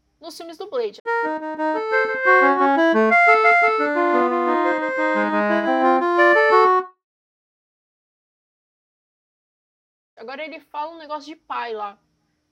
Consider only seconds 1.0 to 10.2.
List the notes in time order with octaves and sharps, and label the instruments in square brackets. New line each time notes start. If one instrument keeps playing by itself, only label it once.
[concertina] A#4
D#4
D#4
D#4
A4
C5
C5
F#4
C#4
C#4
E4
A3
F5
A4
F5
A4
D4
F4
B3
F4
D#4
C5
C5
D#4
G#3
G#3
E4
C4
F4
F4
D5
A4
F#4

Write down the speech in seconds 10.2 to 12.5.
Agora ele fala um negócio de pai lá.